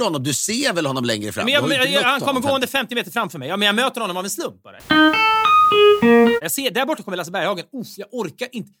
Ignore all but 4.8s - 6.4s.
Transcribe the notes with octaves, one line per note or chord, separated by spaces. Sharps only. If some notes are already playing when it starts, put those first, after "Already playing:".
D#4
A4
D#6
G#4
A#3
A#4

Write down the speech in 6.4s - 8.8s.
Jag ser, där borta kommer Lasse Berghagen. Uff, jag orkar inte.